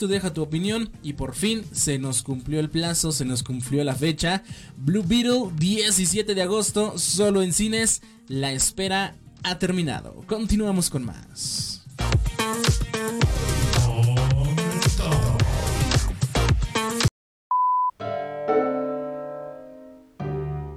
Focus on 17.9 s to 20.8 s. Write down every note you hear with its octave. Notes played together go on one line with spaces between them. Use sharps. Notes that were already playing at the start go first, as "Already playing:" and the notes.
D3 E5 F5
C4 D#4 A4 F#5 E6
D2 G4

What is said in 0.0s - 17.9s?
tú deja tu opinión. Y por fin se nos cumplió el plazo, se nos cumplió la fecha. Blue Beetle 17 de agosto, solo en cines. La espera ha terminado. Continuamos con más.